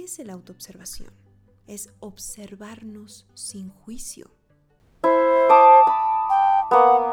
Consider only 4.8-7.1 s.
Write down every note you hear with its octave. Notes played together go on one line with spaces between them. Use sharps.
E4 C5
A5 D6 D#6
B5
G5
A#3 B3 F#5